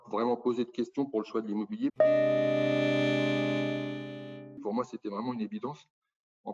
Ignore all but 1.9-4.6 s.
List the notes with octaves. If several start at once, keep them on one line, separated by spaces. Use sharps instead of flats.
C3 G#3 D4 D#5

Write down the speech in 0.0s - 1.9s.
vraiment posé de questions pour le choix de l'immobilier.